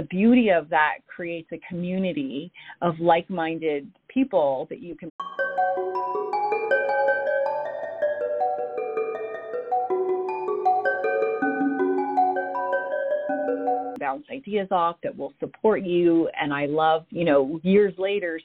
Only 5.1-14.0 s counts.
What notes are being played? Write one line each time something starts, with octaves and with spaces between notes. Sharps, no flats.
C#6
C#5
F#5
F#4
B5
G#4
G#5
A4
C#5
G#5
C#5
D5
A5
E5
E5
D5
B4
F#5
B4
A4
A4
E5
E5
B4
F#5
F#4
F#4
A5
G#4
F#5
C#5
A4
A4
C#4
C#4
F#4
G#5
F#5
C#5
B5
C#5
D5
D5
C#4
B4
F#5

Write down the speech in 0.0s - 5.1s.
the beauty of that creates a community of like-minded people that you can